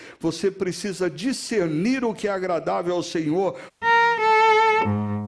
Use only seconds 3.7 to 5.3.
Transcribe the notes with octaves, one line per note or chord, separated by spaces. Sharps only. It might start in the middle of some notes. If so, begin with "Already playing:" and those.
A#4
A4
G#2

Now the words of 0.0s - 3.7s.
Você precisa discernir o que é agradável ao Senhor.